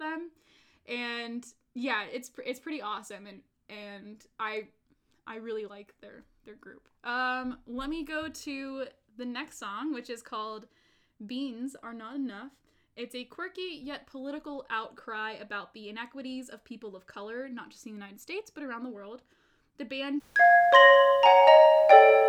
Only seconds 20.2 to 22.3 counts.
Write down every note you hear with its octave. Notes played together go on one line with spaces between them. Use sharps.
F5 G#6
C#5 C6 A#6 F#7
C#5 F#5 G#5 A#5
D#5 A#5
A4 C#5 D5 G5